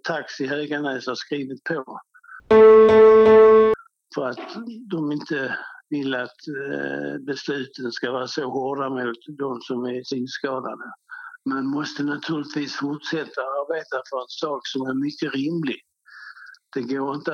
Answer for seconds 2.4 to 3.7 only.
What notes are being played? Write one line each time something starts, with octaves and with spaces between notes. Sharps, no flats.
A3
A3
A3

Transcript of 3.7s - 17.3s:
för att de inte vill att eh, besluten ska vara så hårda mot de som är synskadade. Man måste naturligtvis fortsätta arbeta för en sak som är mycket rimlig. Det går inte